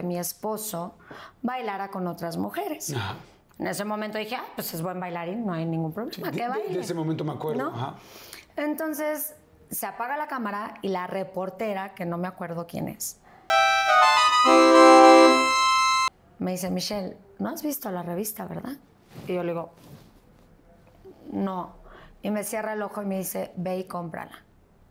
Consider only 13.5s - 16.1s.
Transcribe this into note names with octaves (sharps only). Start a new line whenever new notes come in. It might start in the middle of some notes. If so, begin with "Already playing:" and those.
Already playing: E5 G5
D#5 F#5
A5 C6
B5 D#6
B5 D#6
C4 E4 G4 C6 E6
C6 E6
C6 E6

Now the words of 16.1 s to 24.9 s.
me dice, Michelle, ¿no has visto la revista, verdad? Y yo le digo, no. Y me cierra el ojo y me dice, ve y cómprala.